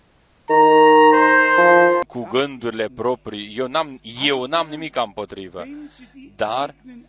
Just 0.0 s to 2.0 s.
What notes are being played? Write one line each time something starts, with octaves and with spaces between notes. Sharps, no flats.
D#3 A#5
C5
F3